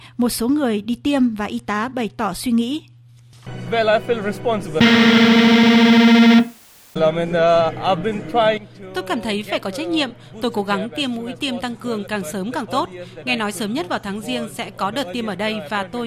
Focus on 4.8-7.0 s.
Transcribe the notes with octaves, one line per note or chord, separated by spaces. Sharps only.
A3 A#3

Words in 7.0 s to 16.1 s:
Tôi cảm thấy phải có trách nhiệm. Tôi cố gắng tiêm mũi tiêm tăng cường càng sớm càng tốt. Nghe nói sớm nhất vào tháng riêng sẽ có đợt tiêm ở đây và tôi